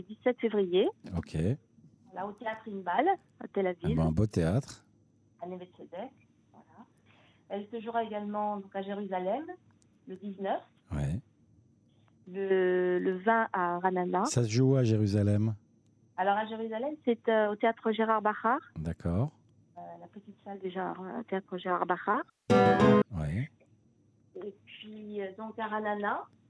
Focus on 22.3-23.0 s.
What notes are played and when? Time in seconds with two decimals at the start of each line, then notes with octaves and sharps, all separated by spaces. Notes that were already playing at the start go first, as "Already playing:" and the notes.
22.50 G3 B3
22.66 E3
22.80 C3 G#3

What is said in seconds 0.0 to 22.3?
17 février, Ok. là, au théâtre Inbal, à Tel Ah Aviv, ben, un beau théâtre. à Neve. Voilà. Elle se jouera également donc, à Jérusalem, le 19, Ouais. Le, le 20 à Ranana. Ça se joue où à Jérusalem Alors à Jérusalem, c'est euh, au théâtre Gérard Bachar, D'accord. euh, la petite salle du Gérard- euh, théâtre Gérard Bachar.